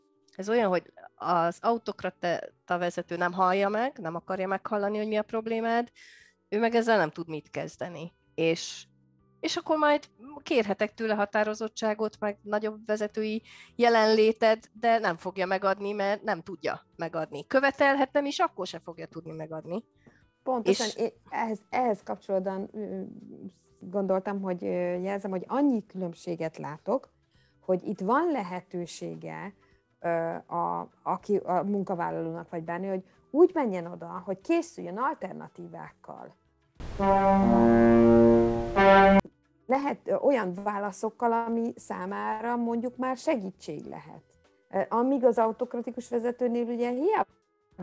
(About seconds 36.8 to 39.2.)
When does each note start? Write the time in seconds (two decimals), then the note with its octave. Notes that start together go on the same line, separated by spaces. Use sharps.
37.00 G3
37.42 A#2
38.76 G3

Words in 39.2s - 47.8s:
Lehet olyan válaszokkal, ami számára mondjuk már segítség lehet. Amíg az autokratikus vezetőnél ugye hiába